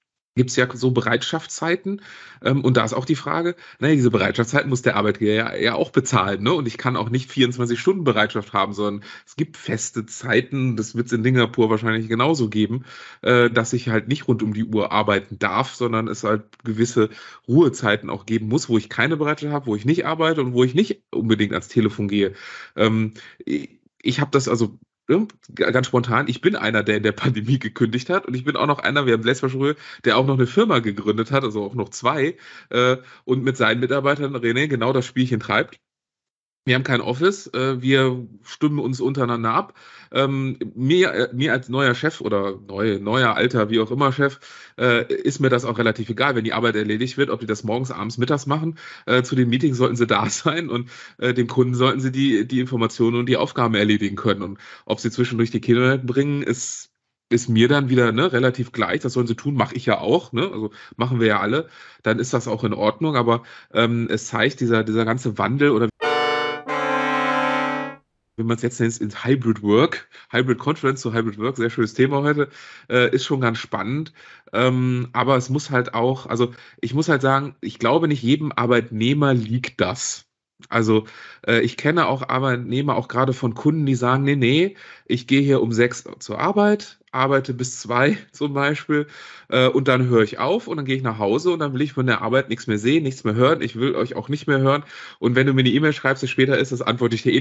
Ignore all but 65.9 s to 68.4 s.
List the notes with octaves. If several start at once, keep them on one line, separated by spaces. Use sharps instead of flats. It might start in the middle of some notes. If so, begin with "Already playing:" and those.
B2 D3 A4 A#4 D5 F#5
D3 C4 C#4